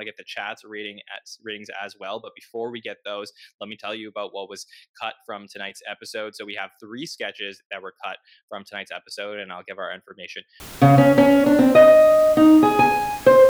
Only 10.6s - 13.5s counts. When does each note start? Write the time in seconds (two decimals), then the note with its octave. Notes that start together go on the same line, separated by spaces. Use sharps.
10.82 C#3
10.98 C#4
11.18 C#4
11.46 D4
11.59 C4
11.75 D#5
12.37 D#4
12.63 G#4
12.79 G#5
13.26 C5